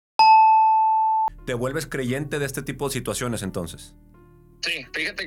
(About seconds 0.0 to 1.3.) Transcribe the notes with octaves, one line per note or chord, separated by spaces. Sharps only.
A5